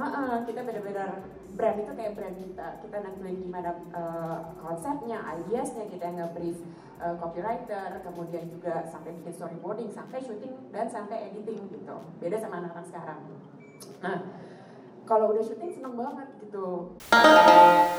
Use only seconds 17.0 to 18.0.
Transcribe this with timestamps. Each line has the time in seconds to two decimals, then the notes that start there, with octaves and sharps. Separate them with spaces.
17.12 A#3
17.24 D#4
17.36 F3
17.48 F3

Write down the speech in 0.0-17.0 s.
uh, kita benar-benar brand itu kayak brand kita. Kita nentuin gimana uh, konsepnya, ideasnya, kita yang nge-brief uh, copywriter, kemudian juga sampai bikin storyboarding, sampai syuting dan sampai editing gitu. Beda sama anak-anak sekarang. Nah, kalau udah syuting seneng banget gitu.